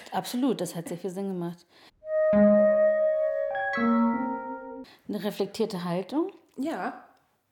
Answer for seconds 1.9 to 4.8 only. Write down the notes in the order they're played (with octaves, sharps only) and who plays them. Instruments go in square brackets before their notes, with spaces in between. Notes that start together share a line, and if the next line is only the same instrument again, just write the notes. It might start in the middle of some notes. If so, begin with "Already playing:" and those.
[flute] D#5
[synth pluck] G#3
[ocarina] C#5
[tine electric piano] G5 G#6
[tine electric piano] A#3 E6 B6 [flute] A#4 [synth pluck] C#6
[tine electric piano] C4